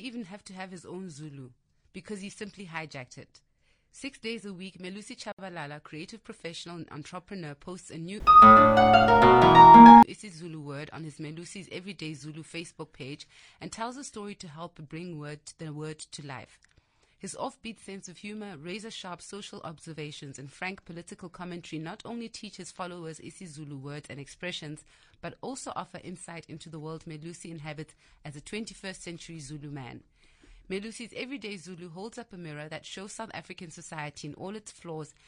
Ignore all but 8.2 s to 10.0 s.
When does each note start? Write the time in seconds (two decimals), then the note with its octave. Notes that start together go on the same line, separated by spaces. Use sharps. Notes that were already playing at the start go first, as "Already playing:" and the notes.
8.27 D#6
8.42 A2
8.56 D4
8.77 F#5
8.93 F5
9.08 A#4
9.22 B2
9.41 E3
9.55 A#5
9.74 A#3
9.86 G#5